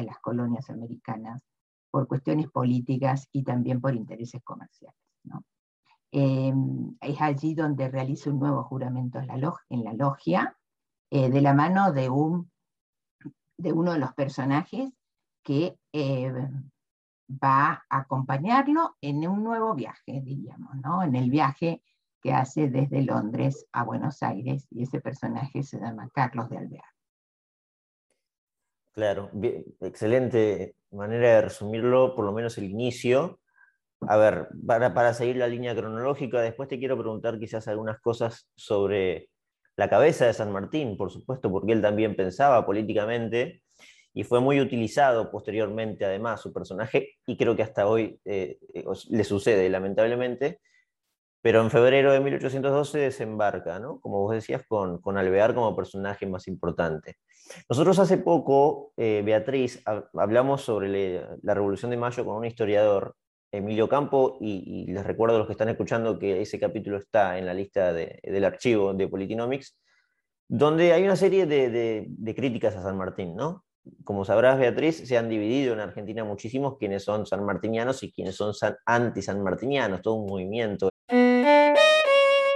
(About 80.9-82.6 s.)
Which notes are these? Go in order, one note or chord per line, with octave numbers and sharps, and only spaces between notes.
B3
D4
D#5
C#5